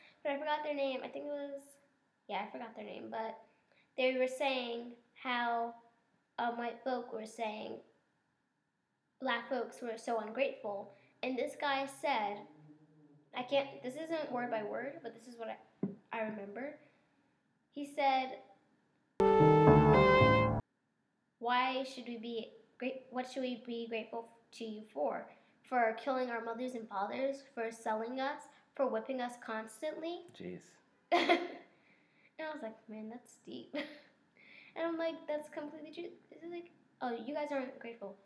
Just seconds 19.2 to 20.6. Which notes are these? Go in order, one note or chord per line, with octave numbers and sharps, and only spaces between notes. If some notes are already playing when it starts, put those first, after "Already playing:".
Already playing: G3 A4
D#3
D2
G3 C5
A1